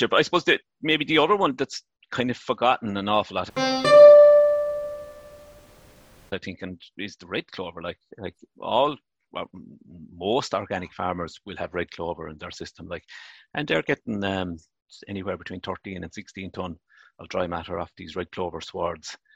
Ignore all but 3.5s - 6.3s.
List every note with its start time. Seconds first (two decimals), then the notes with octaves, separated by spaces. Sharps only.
3.56 C4
3.85 D5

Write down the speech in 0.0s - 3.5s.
But I suppose that maybe the other one that's kind of forgotten an awful lot,